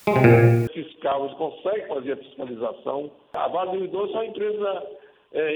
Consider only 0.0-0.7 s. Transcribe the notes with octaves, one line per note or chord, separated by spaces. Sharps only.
G#3
C3
A#2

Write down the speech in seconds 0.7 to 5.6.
fiscal, ele consegue fazer a fiscalização. A Vale do Idoso é uma empresa é,